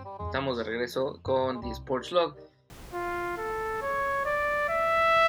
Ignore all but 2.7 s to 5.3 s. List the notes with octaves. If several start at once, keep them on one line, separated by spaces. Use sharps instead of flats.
F4
A4
C#5
D5
E5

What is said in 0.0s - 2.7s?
estamos de regreso con The Sports Log.